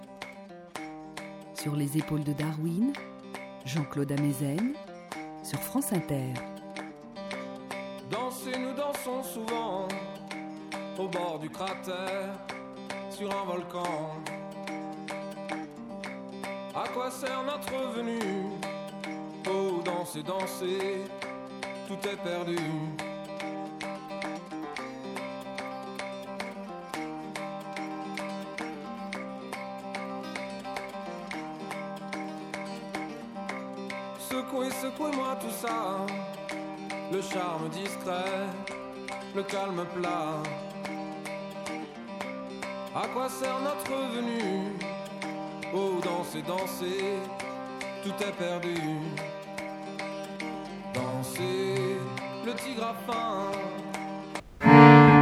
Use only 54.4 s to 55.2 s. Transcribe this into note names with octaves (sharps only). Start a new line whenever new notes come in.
D3 A#3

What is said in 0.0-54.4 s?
Sur les épaules de Darwin, Jean-Claude Amezen, sur France Inter. Danser, nous dansons souvent au bord du cratère, sur un volcan. À quoi sert notre venue? Oh, danser, danser, tout est perdu. Le charme discret, le calme plat. À quoi sert notre venue? Oh, danser, danser, tout est perdu. Dansez, le tigre a.